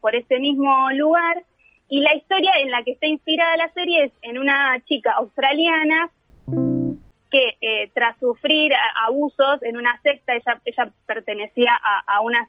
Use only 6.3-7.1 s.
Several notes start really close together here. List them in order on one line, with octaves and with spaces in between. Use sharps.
C3 E4 C4 F#3 D4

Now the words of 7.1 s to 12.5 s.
que eh, tras sufrir a- abusos en una secta, ella, ella pertenecía a, a una